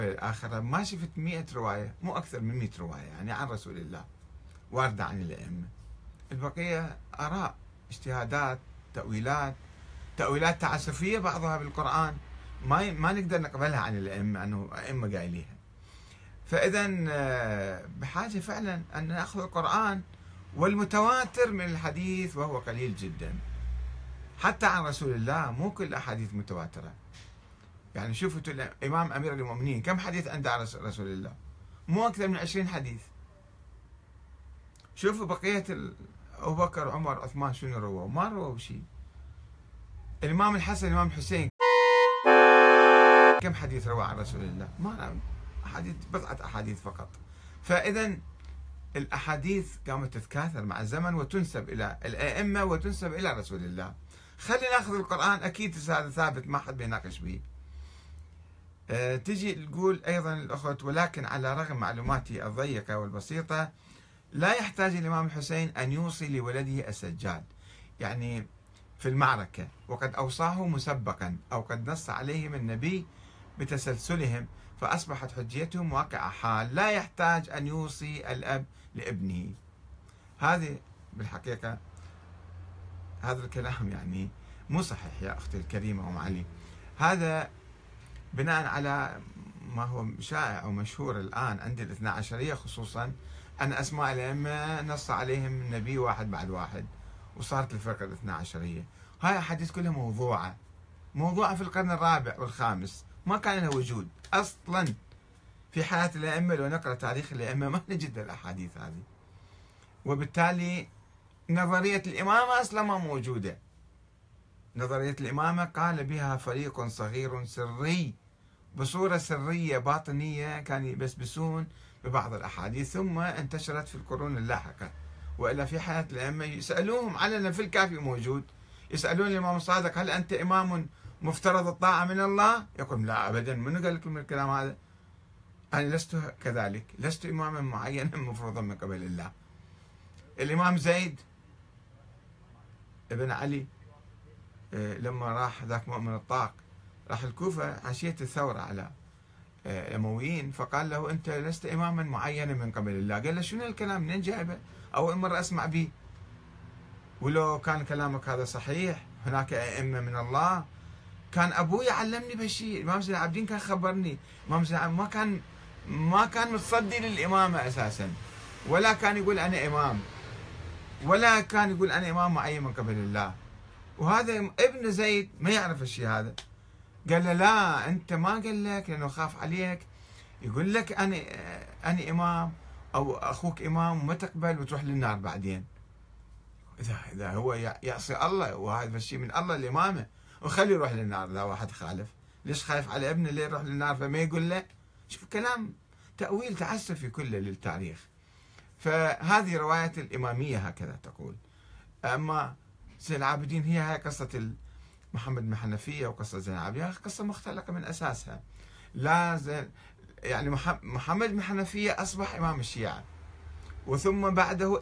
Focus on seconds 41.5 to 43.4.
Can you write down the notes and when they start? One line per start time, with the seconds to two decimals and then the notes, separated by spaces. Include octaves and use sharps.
41.61 B4 A#5 C6
42.26 C4 F#4 A4 D5 G#5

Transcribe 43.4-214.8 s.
كم حديث روى عن رسول الله؟ ما احاديث بضعة أحاديث فقط. فاذا الأحاديث قامت تتكاثر مع الزمن وتنسب إلى الأئمة وتنسب إلى رسول الله. خلينا ناخذ القرآن. أكيد هذا ثابت ما حد بيناقش به أه تجي تقول أيضا الأخوة ولكن على رغم معلوماتي الضيقة والبسيطة لا يحتاج الإمام الحسين أن يوصي لولده السجاد. يعني في المعركة وقد أوصاه مسبقا أو قد نص عليهم النبي بتسلسلهم فأصبحت حجيتهم واقع حال لا يحتاج أن يوصي الأب لابنه. هذه بالحقيقة هذا الكلام يعني مو صحيح يا أختي الكريمة أم علي. هذا بناء على ما هو شائع ومشهور الآن عند الاثنى عشرية خصوصا أن أسماء الأئمة نص عليهم النبي واحد بعد واحد وصارت الفرقة الاثنى عشرية. هاي أحاديث كلها موضوعة. موضوعة في القرن الرابع والخامس. ما كان له وجود أصلا في حياة الأئمة. لو نقرأ تاريخ الأئمة ما نجد الأحاديث هذه. وبالتالي نظرية الإمامة أصلا ما موجودة. نظرية الإمامة قال بها فريق صغير سري بصورة سرية باطنية كانوا يبسبسون ببعض الأحاديث ثم انتشرت في القرون اللاحقة. وإلا في حياه الأئمة يسألوهم علنا في الكافي موجود. يسألون الإمام الصادق هل أنت إمام مفترض الطاعة من الله؟ يقول لا أبدا. من قال لكم الكلام هذا؟ أنا لست كذلك. لست إماما معينا مفروضا من قبل الله. الإمام زيد ابن علي آه، لما راح ذاك مؤمن الطاق راح الكوفة عشية الثورة على آه، الأمويين فقال له أنت لست إماما معينا من قبل الله. قال له شنو الكلام؟ منين جايبه؟ أول مرة أسمع به. ولو كان كلامك هذا صحيح هناك أئمة من الله. كان أبوي علمني بهالشيء الامام زين العابدين كان خبرني. الامام زين ما كان ما كان متصدي للإمامة أساسا. ولا كان يقول أنا إمام. ولا كان يقول أنا إمام معين من قبل الله. وهذا ابن زيد ما يعرف الشيء هذا. قال له لا أنت ما قال لك لأنه خاف عليك. يقول لك أنا أنا إمام أو أخوك إمام وما تقبل وتروح للنار بعدين. إذا إذا هو يعصي الله وهذا الشيء من الله الامامه وخليه يروح للنار اذا واحد خالف. ليش خايف على ابنه ليه يروح للنار؟ فما يقول له. شوف كلام تأويل تعسفي كله للتاريخ. فهذه رواية الإمامية هكذا تقول. أما زين العابدين هي هاي قصة محمد بن حنفية وقصة زين العابدين. قصة مختلقة من أساسها. لا زين يعني محمد بن حنفية أصبح إمام الشيعة. وثم بعده